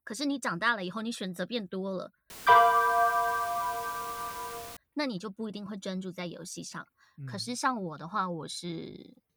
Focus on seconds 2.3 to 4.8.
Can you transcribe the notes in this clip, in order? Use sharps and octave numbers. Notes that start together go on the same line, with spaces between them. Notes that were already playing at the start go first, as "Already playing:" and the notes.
A#4 F5 B5 D6 G6